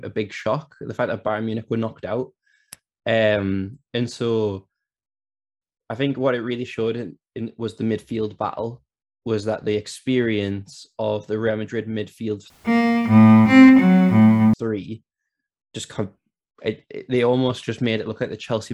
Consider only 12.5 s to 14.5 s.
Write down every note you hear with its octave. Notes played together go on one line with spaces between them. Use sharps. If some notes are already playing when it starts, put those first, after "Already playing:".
A#3
A2
C4
F#3
A2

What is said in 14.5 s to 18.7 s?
three just come. It, it, they almost just made it look like the Chelsea